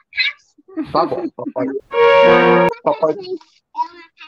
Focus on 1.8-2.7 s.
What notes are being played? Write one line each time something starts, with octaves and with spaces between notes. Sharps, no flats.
A#4 C#5
F3 B3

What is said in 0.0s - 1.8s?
Tá bom, papai.